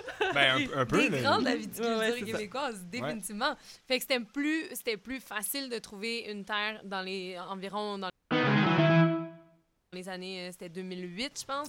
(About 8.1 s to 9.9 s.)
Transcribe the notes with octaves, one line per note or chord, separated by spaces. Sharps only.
D#3 B3
C#3 G#3
D#3
E3 F#3
D#3 E4
E3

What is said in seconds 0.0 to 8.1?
Ben, un, un peu. Des là. grandes de la viticulture Ouais, ouais, ça. québécoise, définitivement. Fait que c'était plus, c'était plus facile de trouver une terre dans les, environ dans